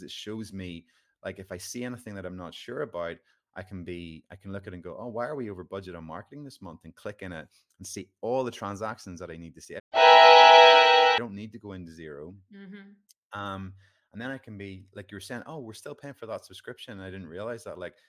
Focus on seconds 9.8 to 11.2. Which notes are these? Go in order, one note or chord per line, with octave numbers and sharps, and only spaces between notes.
A#4 B4 E5 G5 G#5 F#6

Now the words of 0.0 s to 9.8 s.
it shows me like if i see anything that i'm not sure about I can be, I can look at it and go, oh, why are we over budget on marketing this month? And click in it and see all the transactions that I need to see. I